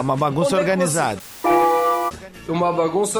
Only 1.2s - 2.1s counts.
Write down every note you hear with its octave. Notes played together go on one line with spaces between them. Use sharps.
F4 B4 F5 G#5 D6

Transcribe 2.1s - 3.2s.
você- Uma bagunça